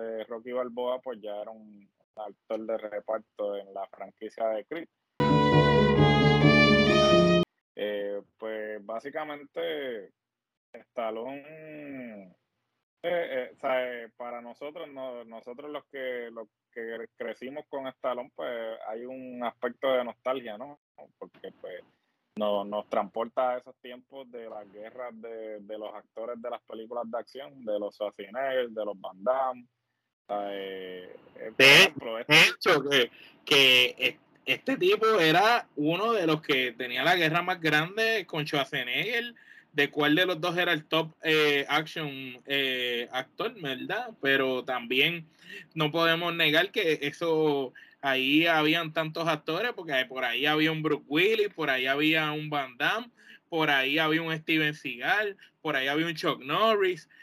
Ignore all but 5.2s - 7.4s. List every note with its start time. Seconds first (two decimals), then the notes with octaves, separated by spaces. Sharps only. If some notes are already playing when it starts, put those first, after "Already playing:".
Already playing: D2 B4
5.30 D3
5.52 D2
5.75 G#3
5.98 D2 G#4
6.21 D3
6.43 D2 D5
6.66 G#3
6.89 F4 D#5
7.12 F3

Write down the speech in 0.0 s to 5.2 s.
de Rocky Balboa, pues ya era un actor de reparto en la franquicia de Creed.